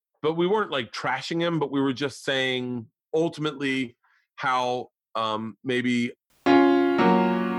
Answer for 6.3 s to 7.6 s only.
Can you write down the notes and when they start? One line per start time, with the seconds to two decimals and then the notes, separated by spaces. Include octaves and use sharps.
6.46 C#4 F4
6.98 F#3 A#3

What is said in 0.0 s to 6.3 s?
but we weren't like trashing him but we were just saying ultimately how um maybe